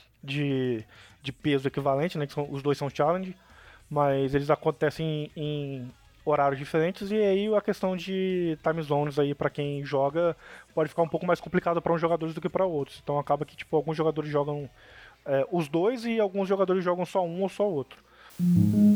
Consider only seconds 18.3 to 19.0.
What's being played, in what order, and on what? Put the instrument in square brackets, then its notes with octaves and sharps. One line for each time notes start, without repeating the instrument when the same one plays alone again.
[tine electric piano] F3
G#2
G#3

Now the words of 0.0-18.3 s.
de, de peso equivalente, né? Que são, os dois são challenge, mas eles acontecem em, em horários diferentes e aí a questão de time zones aí para quem joga pode ficar um pouco mais complicado para uns jogadores do que para outros. Então acaba que tipo alguns jogadores jogam é, os dois e alguns jogadores jogam só um ou só outro.